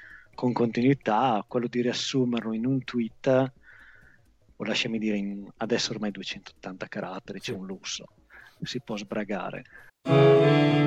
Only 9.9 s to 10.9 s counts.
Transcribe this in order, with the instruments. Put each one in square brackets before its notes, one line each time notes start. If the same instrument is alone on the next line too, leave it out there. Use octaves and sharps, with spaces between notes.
[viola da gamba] C#3 E3
D3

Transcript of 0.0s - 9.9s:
con continuità, quello di riassumerlo in un tweet, o lasciami dire, in, adesso ormai 280 caratteri, c'è un lusso, si può sbragare.